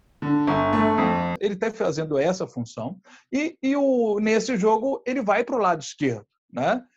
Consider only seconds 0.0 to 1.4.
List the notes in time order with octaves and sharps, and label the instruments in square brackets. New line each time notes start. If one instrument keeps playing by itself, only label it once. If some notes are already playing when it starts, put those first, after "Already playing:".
[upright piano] D3
G1
A3
F2